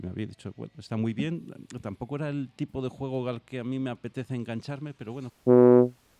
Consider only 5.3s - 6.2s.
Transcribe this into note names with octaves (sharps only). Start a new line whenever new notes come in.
B2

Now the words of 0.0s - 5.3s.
y me había dicho, bueno, está muy bien. Tampoco era el tipo de juego al que a mí me apetece engancharme, pero bueno,